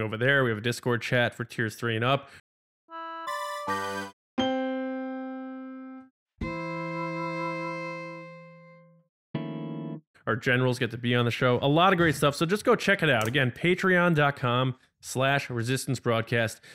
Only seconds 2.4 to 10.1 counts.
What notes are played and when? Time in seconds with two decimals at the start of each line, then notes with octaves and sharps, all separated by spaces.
2.91 E4
3.27 D5 B5 C6 A6
3.67 G2 B4 A5 D6 G6 A#6
4.38 C4 G7
6.41 E3 E4 C5
9.35 D#3 F3 A3 A#3 C#4 E4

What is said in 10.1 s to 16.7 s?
Our generals get to be on the show. A lot of great stuff. So just go check it out. Again, patreon.com slash resistance broadcast.